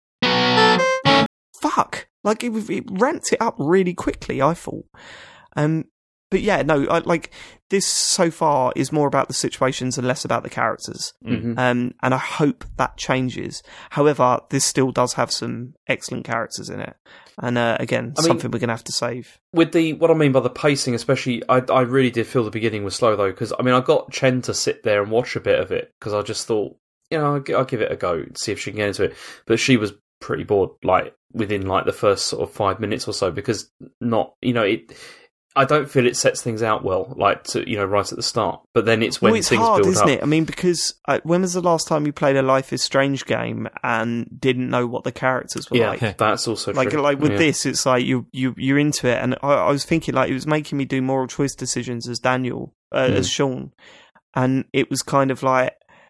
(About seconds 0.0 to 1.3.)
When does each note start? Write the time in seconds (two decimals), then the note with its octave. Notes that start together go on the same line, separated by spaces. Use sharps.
0.23 F#3 B3
0.57 A4
0.78 C5
1.06 D#3 A3 C#4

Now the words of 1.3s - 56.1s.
fuck, like it it ramped it up really quickly. I thought, um. But yeah, no, I, like this so far is more about the situations and less about the characters. Mhm. Um, and I hope that changes. However, this still does have some excellent characters in it. And uh, again, I mean- something we're going to have to save. with the what I mean by the pacing, especially, I I really did feel the beginning was slow though, because I mean I got Chen to sit there and watch a bit of it because I just thought, you know, I'll, I'll give it a go, see if she can get into it. But she was pretty bored, like within like the first sort of five minutes or so, because not, you know, it. I don't feel it sets things out well, like to you know, right at the start. But then it's when well, it's things hard, build isn't up. it? I mean, because uh, when was the last time you played a Life is Strange game and didn't know what the characters were Yeah, like? that's also Like, true. like with Yeah. this, it's like you you you're into it, and I, I was thinking like it was making me do moral choice decisions as Daniel, uh, Mm. as Sean, and it was kind of like,